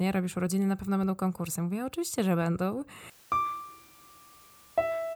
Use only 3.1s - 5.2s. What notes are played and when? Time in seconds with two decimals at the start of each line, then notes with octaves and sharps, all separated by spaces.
3.32 D6
4.78 E5